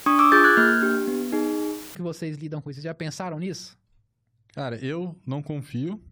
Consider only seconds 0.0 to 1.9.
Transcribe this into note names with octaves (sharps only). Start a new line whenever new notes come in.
D4 C#6 D#6
D6 E6
F4 G#4 G6 A6
F#6 G#6
A#3 F6 G6
D4 G4
B3
D#4 G#4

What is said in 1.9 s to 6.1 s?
que vocês lidam com isso? Já pensaram nisso? Cara, eu não confio,